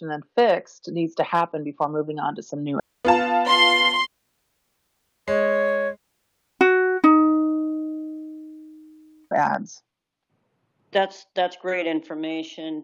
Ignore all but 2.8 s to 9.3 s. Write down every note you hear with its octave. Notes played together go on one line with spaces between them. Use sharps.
B3 F4 A5
C6
G#3 C#5
F#4
D#4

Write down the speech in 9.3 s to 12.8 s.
ads. That's that's great information,